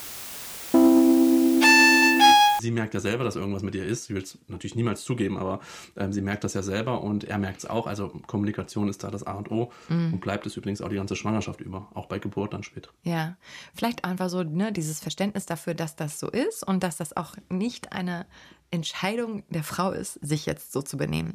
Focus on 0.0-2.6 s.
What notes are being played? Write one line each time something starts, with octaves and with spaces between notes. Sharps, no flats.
C4 E4
A5
G#5